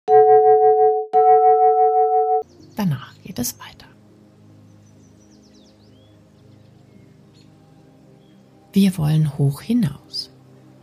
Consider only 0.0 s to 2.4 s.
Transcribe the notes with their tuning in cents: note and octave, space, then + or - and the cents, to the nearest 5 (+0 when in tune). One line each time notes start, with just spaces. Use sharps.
A4 -25 F#5 +0
A4 +0 F#5 +0 E6 +0